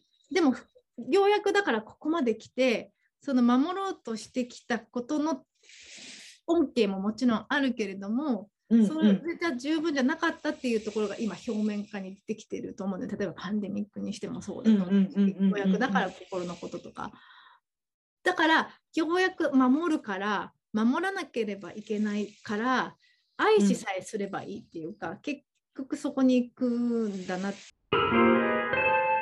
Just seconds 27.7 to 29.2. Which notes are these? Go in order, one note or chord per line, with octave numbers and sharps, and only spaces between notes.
G#4 A#4 B5 E6 F6
A#3 F4 G4 C5
G#4 B4 D#5
C5 A5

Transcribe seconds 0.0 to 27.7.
でもようやくだからここまで来てその守ろうとしてきたことの恩恵ももちろんあるけれども、うんそれじゃ十分じゃなかったっていうところが今表面化に出てきてると思うので例えばパンデミックにしてもそうだと思うだから心のこととか。だからようやく守るから守らなければいけないから愛しさえすればいいっていうか、結局そこに行くんだなっ